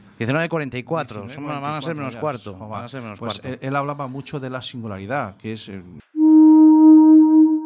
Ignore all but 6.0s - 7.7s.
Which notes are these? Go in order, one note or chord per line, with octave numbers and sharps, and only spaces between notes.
D#4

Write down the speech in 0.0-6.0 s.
19.44, 19, son- van a ser menos 44 cuarto. Van a ser menos pues cuarto. Él, él hablaba mucho de la singularidad, que es eh,